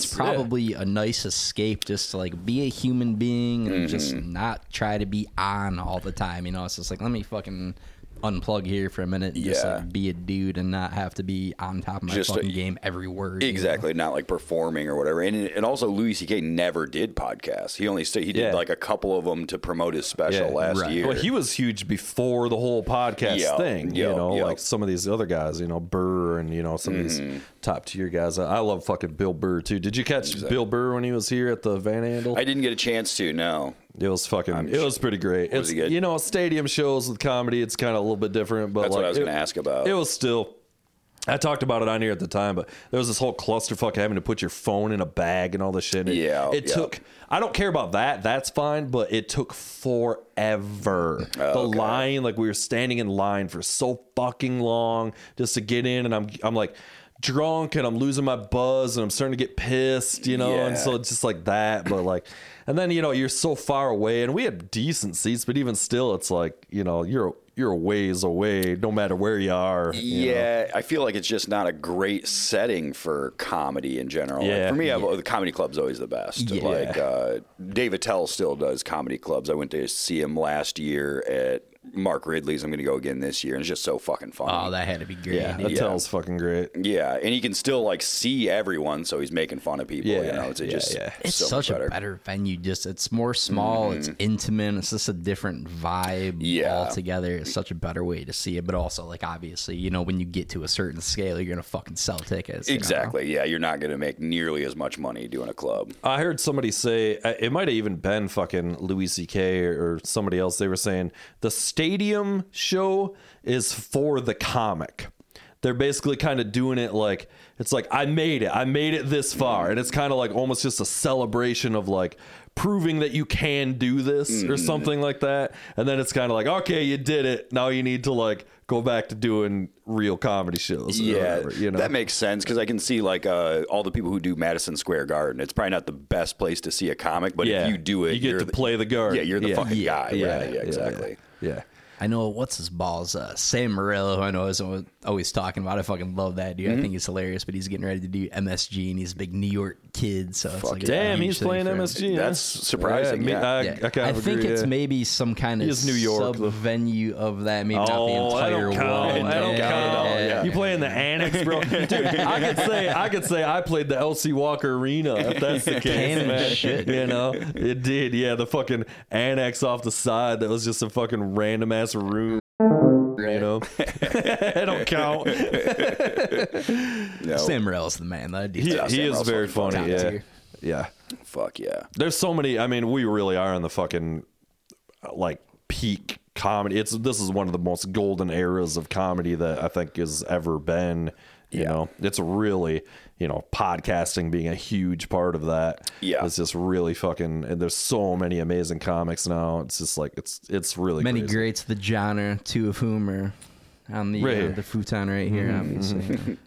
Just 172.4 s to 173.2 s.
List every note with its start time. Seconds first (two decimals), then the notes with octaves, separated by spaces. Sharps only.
172.60 A3
172.70 D#3
172.81 C3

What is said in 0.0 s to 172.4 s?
it's Yeah. probably a nice escape just to like be a human being and just Mm-hmm. not try to be on all the time. You know, it's just like let me fucking unplug here for a minute, and just like be a dude and not have to be on top of my Just a- fucking game every word. you know? exactly not like performing or whatever. And and also Louis C.K. never did podcasts. He only stayed, he did Yeah. like a couple of them to promote his special Yeah, last right. year. Well, he was huge before the whole podcast Yeah, thing. yeah, you know, yeah. like some of these other guys, you know, Burr and you know some of Mm-hmm. these top tier guys. I I love fucking Bill Burr too. Did you catch Bill Burr when he was here at the Van Andel? I didn't get a chance to. No, It was fucking. it was pretty great. Was It's it good? you know stadium shows with comedy. It's kind of a little bit different, but That's what I was gonna ask about. It was still. I talked about it on here at the time, but there was this whole clusterfuck having to put your phone in a bag and all this shit. It- Yeah, it yeah. took. I don't care about that. That's fine, but it took forever. the okay. line, like we were standing in line for so fucking long just to get in, and I'm I'm like drunk and I'm losing my buzz and I'm starting to get pissed, you know, and so it's just like that. But like, and then you know you're so far away, and we had decent seats, but even still, it's like you know you're you're a ways away, no matter where you are. you know. Yeah, I feel like it's just not a great setting for comedy in general. Like, Yeah. for me, I've, the comedy club's always the best. Yeah. Like uh, Dave Attell still does comedy clubs. I went to see him last year at Mark Ridley's. I'm going to go again this year, and it's just so fucking fun. Oh, that had to be great. Yeah, dude. Attell's fucking great. yeah, and he can still like see everyone, so he's making fun of people. you Yeah, know, it's yeah, just yeah. It's so such better. a better venue. Just it's more small. It's intimate. It's just a different vibe Yeah. altogether. It's such a better way to see it. But also, like obviously, you know, when you get to a certain scale, you're gonna fucking sell tickets. you know? Exactly. Yeah, you're not going to make nearly as much money doing a club. I heard somebody say uh, it might have even been fucking Louis C.K. or, or somebody else. They were saying the stadium show is for the comic. They're basically kind of doing it like it's like I made it. I made it this far, and it's kind of like almost just a celebration of like proving that you can do this or something like that. And then it's kind of like okay, you did it. Now you need to like go back to doing real comedy shows. Yeah, whatever, you know that makes sense because I can see like uh, all the people who do Madison Square Garden. It's probably not the best place to see a comic, but Yeah. if you do it, You get to the- play the guard. Yeah, you're the Yeah. fucking Yeah, guy. yeah, right? yeah, exactly. Yeah. I know what's his balls. Uh, Sam Morril, who I know is always talking about. I fucking love that dude. Mm-hmm. I think he's hilarious. But he's getting ready to do MSG, and he's a big New York kid. So it's like a Damn, huge he's thing playing for him. MSG. huh? That's surprising, me- yeah. I, Yeah. I, kind I of think agree, it's yeah. maybe some kind of is New York, sub though. venue of that. Maybe not the Oh, I entire don't count. one. I don't Yeah. count at all. Yeah. You play in the annex, bro. Dude, I could say I could say I played the LC Walker Arena if that's the case, Canon man. shit. You know, it did. Yeah, the fucking annex off the side that was just a fucking random ass room.